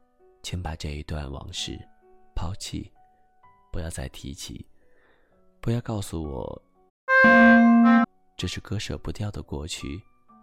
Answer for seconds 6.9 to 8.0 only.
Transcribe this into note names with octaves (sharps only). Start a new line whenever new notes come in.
C5
A#3
C4